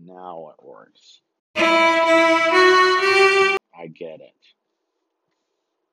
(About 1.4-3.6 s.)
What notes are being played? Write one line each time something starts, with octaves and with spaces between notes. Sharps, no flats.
E4
E4
F#4
G4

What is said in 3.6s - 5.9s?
I get it.